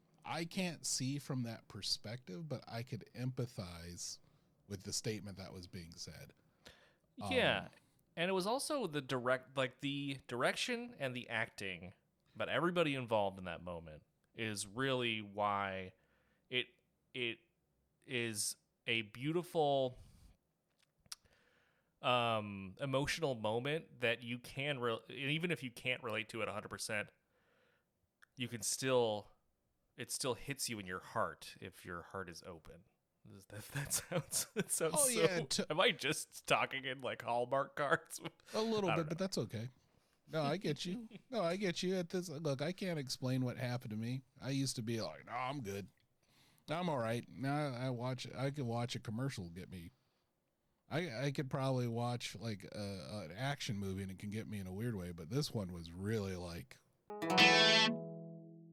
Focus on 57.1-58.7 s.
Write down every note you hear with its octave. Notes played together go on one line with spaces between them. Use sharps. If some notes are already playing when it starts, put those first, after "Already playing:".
Already playing: G#3
E3
F#3
E3 G#3 A3